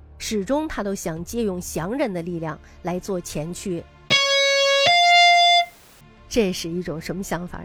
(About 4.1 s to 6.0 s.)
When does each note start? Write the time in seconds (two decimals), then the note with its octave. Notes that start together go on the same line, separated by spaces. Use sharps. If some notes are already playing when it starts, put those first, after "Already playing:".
4.13 C#5
4.87 F5